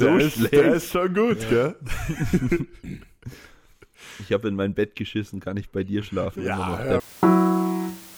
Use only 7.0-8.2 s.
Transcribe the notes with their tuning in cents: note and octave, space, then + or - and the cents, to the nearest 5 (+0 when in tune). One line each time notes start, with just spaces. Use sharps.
F#3 +0 E4 +0